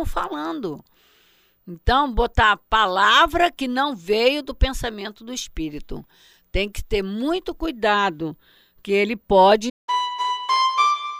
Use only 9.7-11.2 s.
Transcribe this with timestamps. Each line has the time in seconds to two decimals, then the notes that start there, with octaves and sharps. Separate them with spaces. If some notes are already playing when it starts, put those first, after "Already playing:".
9.89 B5
10.19 B5
10.49 C6
10.78 D6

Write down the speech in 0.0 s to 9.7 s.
falando. Então, botar a palavra que não veio do pensamento do espírito. Tem que ter muito cuidado, que ele pode